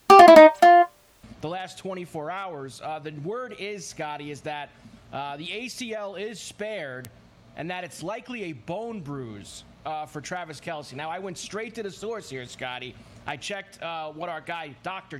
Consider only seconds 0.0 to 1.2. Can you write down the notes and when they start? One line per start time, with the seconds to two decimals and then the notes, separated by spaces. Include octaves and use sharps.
0.10 G4
0.19 F4
0.28 E4
0.36 D#4
0.62 F4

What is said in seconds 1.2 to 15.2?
the last 24 hours. Uh, the word is, Scotty, is that uh, the ACL is spared and that it's likely a bone bruise uh, for Travis Kelce. Now, I went straight to the source here, Scotty. I checked uh, what our guy, Dr.